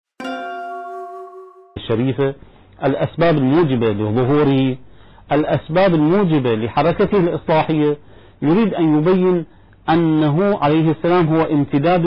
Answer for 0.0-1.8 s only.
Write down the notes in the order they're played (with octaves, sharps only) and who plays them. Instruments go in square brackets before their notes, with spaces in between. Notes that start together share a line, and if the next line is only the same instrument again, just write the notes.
[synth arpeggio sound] C4 [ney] F#4 [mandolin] F5 G5